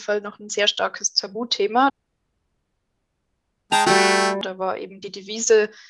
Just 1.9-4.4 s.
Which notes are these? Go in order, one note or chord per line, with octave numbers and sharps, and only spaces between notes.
G#3 G5 A5 A#5
G3 A3 F#4 G5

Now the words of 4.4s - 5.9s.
Da war eben die Devise,